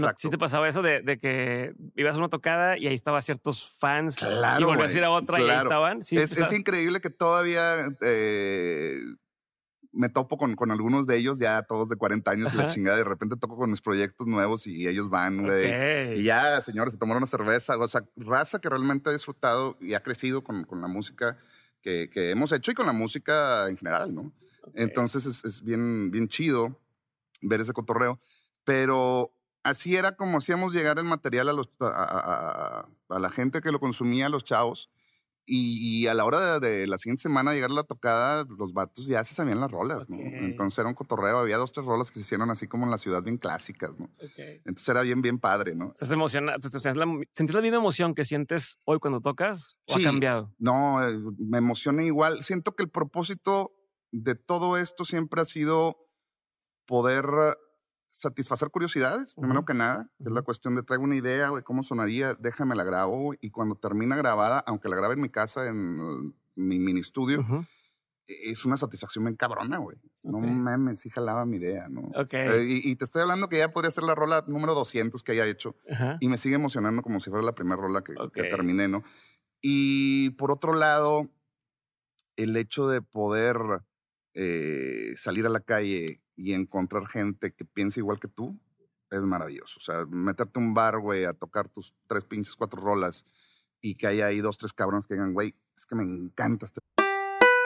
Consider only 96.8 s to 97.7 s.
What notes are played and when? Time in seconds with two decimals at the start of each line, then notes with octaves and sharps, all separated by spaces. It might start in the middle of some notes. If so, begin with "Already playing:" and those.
96.98 G4
97.41 B4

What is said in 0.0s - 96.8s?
Exacto. ¿Sí te pasaba eso de, de que ibas a una tocada y ahí estaban ciertos fans Claro, y volvías a ir a otra y ahí estaban? Sí, es, o sea, es increíble que todavía eh, me topo con, con algunos de ellos, ya todos de 40 años y la chingada. De repente toco con mis proyectos nuevos y ellos van, güey. Y ya, señores, se tomaron una cerveza. O sea, raza que realmente ha disfrutado y ha crecido con, con la música que, que hemos hecho y con la música en general, ¿no? Entonces es, es bien, bien chido ver ese cotorreo. Pero así era como hacíamos llegar el material a, los, a- a la gente que lo consumía, a los chavos. Y, y a la hora de, de la siguiente semana llegar a la tocada, los vatos ya se sabían las rolas, ¿no? Entonces era un cotorreo. Había dos, tres rolas que se hicieron así como en la ciudad bien clásicas, ¿no? Entonces era bien, bien padre, ¿no? Estás emocionado. ¿Te- te- ¿Sentir la, misma emoción que sientes hoy cuando tocas o Sí. ha cambiado? No, eh, me emociona igual. Siento que el propósito de todo esto siempre ha sido poder satisfacer curiosidades, primero Ujú. que nada, que es la cuestión de traigo una idea de cómo sonaría, déjame la grabo y cuando termina grabada, aunque la grabe en mi casa, en mi mini estudio, es una satisfacción bien cabrona, güey. No Ok. mames, sí jalaba mi idea, ¿no? Ok. Eh, y, y te estoy hablando que ya podría ser la rola número 200 que haya hecho y me sigue emocionando como si fuera la primera rola que terminé, ¿no? Y por otro lado, el hecho de poder eh, salir a la calle y encontrar gente que piensa igual que tú es maravilloso. O sea, meterte a un bar, güey, a tocar tus tres pinches, cuatro rolas y que haya ahí dos, tres cabrones que digan, güey, es que me encanta este